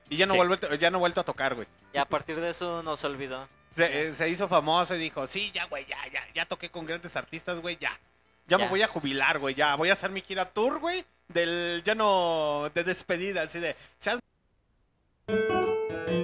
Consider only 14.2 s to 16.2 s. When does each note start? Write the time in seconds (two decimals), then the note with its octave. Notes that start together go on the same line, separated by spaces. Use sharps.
15.28 A3
15.49 F#4
15.62 A4
15.89 E3
16.07 F3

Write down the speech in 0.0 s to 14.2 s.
Y ya no, Sí. vuelve, ya no ha vuelto a tocar, güey. Y a partir de eso nos olvidó. Se, eh, se hizo famoso y dijo, sí, ya, güey, ya, ya, ya toqué con grandes artistas, güey, ya. Ya, me voy a jubilar, güey, ya. Voy a hacer mi gira tour, güey, del, ya no, de despedida, así de, seas